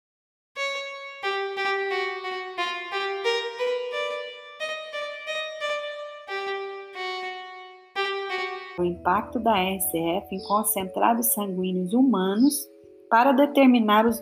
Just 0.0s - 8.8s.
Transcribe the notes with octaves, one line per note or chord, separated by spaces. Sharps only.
C#5
G4
G4
F#4
F#4
F4
G4
A#4
B4
D5
D#5
D5
D#5
D5
G4
F#4
G4
F#4